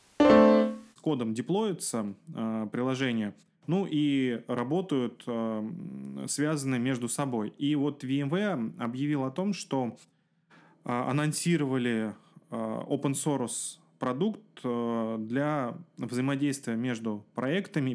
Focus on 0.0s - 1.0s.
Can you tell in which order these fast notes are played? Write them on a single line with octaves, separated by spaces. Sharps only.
D4 C4 A3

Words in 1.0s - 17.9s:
кодом деплоятся э, приложения, ну и работают э, связаны между собой. И вот VMware объявил о том, что э, анонсировали э, open source продукт э, для взаимодействия между проектами,